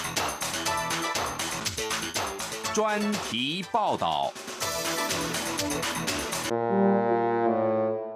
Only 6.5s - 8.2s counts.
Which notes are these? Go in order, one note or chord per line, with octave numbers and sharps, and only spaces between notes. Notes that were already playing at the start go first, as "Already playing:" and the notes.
Already playing: A#2
G3
F4
A2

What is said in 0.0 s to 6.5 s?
专题报道。